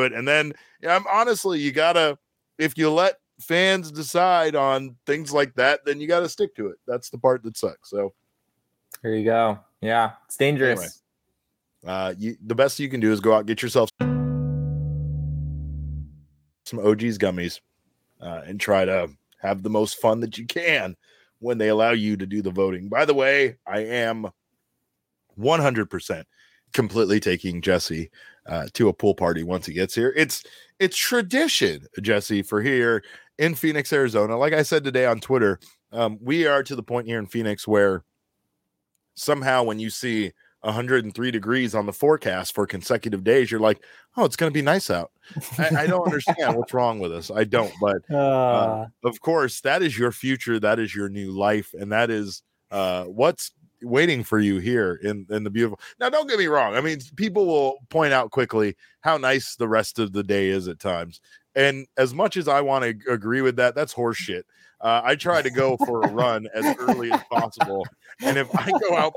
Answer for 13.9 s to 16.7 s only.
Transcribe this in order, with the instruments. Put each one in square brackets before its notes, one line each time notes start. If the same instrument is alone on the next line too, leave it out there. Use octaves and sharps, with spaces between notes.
[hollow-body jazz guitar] D2 D3 B3